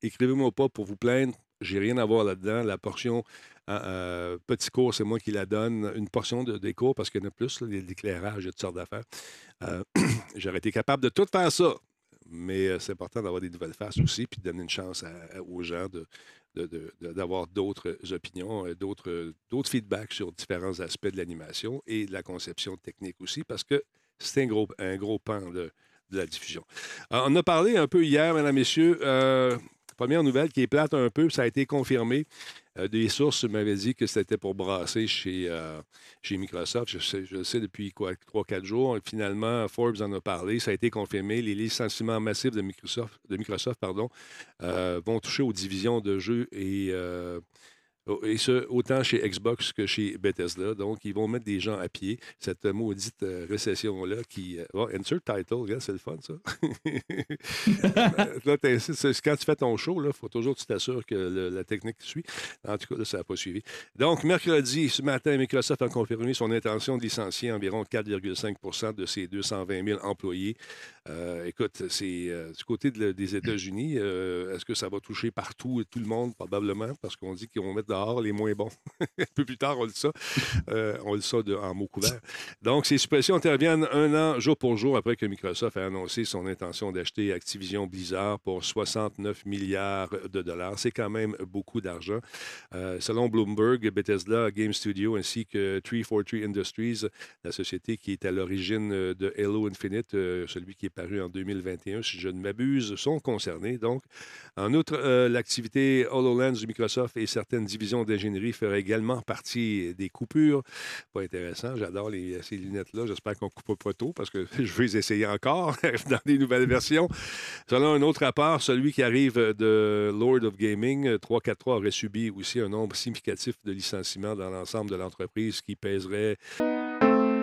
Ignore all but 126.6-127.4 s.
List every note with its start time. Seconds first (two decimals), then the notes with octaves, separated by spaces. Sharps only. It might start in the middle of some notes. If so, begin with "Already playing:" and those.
Already playing: B3 D#4
127.01 A3 C4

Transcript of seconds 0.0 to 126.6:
Écrivez-moi pas pour vous plaindre. J'ai rien à voir là-dedans. La portion euh, euh, petit cours, c'est moi qui la donne. Une portion de, des cours, parce qu'il y en a plus, l'éclairage, il y a toutes sortes d'affaires. Euh, J'aurais été capable de tout faire ça. Mais euh, c'est important d'avoir des nouvelles faces aussi, puis de donner une chance aux gens d'avoir d'autres opinions, euh, d'autres, euh, d'autres feedbacks sur différents aspects de l'animation et de la conception technique aussi, parce que c'est un gros, un gros pan de, la diffusion. On a parlé un peu hier, mesdames, messieurs. première nouvelle qui est plate un peu, ça a été confirmé. Euh, des sources m'avaient dit que c'était pour brasser chez, euh, chez Microsoft. Je sais, le sais depuis quoi, 3-4 jours. Finalement, Forbes en a parlé. Ça a été confirmé. Les licenciements massifs de Microsoft, de Microsoft euh, vont toucher aux divisions de jeux et, et ce, autant chez Xbox que chez Bethesda. Donc, ils vont mettre des gens à pied. Cette maudite euh, récession-là qui. euh, oh, insert title, regarde, c'est le fun, ça. là, quand tu fais ton show, il faut toujours que tu t'assures que le- la technique suit. En tout cas, là, ça n'a pas suivi. Donc, mercredi, ce matin, Microsoft a confirmé son intention de licencier environ 4,5% de ses 220 000 employés. Euh, écoute, c'est euh, du côté de- des États-Unis. euh, Est-ce que ça va toucher partout et tout le monde? Probablement, parce qu'on dit qu'ils vont mettre dehors les moins bons. un peu plus tard, on le sait. Euh, on le sait de- en mots couverts. Donc, ces suppressions interviennent un an, jour pour jour, après que Microsoft a annoncé son intention d'acheter Activision Blizzard pour 69 milliards de dollars. C'est quand même beaucoup d'argent. Euh, selon Bloomberg, Bethesda, Game Studio ainsi que 343 Industries, la société qui est à l'origine euh, de Halo Infinite, euh, celui qui est paru en 2021, si je ne m'abuse, sont concernés. Donc, en outre, l'activité HoloLens de Microsoft et certaines divisions d'ingénierie feraient également partie des coupures. Pas intéressant, j'adore ces lunettes-là. J'espère qu'on ne coupe pas tôt parce que je veux les essayer encore dans des nouvelles versions. Selon un autre rapport, celui qui arrive de Lord of Gaming, euh, 343 aurait subi aussi un nombre significatif de licenciements dans l'ensemble de l'entreprise qui pèserait